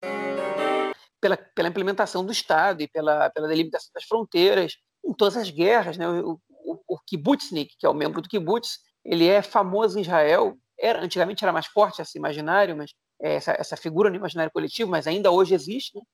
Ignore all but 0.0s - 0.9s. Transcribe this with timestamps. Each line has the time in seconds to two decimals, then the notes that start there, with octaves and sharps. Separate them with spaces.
0.03 C#3 F#3 G#3 C#4
0.35 D#3 G3 C#5
0.56 C4 D#4 G4 A4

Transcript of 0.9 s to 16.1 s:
pela, pela implementação do Estado e pela, pela delimitação das fronteiras em todas as guerras. Né? O, o, o Kibbutznik, que é o membro do Kibbutz, ele é famoso em Israel, era, antigamente era mais forte esse imaginário, mas essa, essa, figura no imaginário coletivo, mas ainda hoje existe, né?